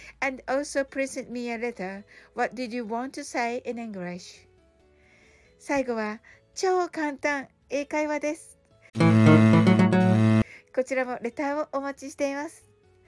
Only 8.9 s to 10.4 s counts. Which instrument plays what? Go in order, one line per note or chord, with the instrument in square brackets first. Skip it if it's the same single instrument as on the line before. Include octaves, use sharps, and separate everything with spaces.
[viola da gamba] A2 [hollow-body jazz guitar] E3
[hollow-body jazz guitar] D#3
E3
F#3
F#3
F#3
[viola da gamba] A2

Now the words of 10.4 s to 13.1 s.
こちらもレターをお待ちしています。